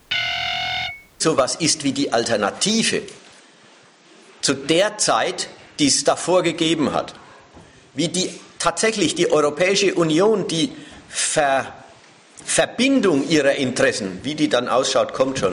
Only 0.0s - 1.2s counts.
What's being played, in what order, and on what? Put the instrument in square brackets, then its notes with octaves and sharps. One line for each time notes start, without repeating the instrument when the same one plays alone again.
[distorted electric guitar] F5 F#5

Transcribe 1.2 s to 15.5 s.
sowas ist wie die Alternative zu der Zeit, die es davor gegeben hat. Wie die tatsächlich die Europäische Union die Ver, Verbindung ihrer Interessen, wie die dann ausschaut, kommt schon